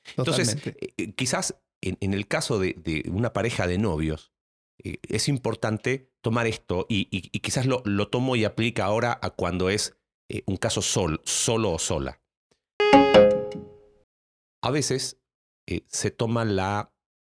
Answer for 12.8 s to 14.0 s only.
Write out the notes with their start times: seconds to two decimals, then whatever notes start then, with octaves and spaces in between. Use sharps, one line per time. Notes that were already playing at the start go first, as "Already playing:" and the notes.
Already playing: G#4
12.93 C#4
13.15 G#2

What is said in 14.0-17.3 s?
A veces eh, se toma la,